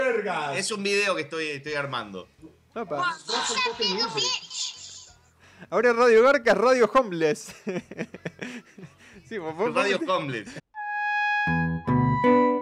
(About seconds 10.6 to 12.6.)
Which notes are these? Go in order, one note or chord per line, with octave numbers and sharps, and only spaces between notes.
G#5
E2
D2 B2 B5
B3 D4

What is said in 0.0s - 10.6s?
es, un video que estoy, estoy armando. Opa. Ahora es Radio Garca es Radio Homeless. sí, vos, vos- Radio vos- Homeless.